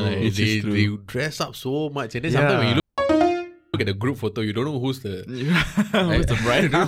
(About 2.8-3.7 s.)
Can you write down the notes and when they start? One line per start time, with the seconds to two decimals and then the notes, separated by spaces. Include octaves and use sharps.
2.98 C#5
3.09 D#4
3.21 F4